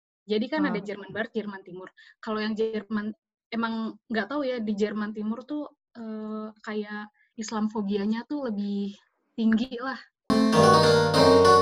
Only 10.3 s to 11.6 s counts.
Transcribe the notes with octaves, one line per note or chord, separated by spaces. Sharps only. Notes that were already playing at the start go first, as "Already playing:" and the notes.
Already playing: A3 C4
G2 D#3 G4
F#4
D#4
A#3 D4
F#2 D3 C4 D#4
D4 F#4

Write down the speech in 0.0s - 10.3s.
Jadi kan Ah. ada Jerman Barat, Jerman Timur. Kalau yang Jerman, emang nggak tahu ya, di Jerman Timur tuh eh, kayak Islamofobianya tuh lebih tinggi lah.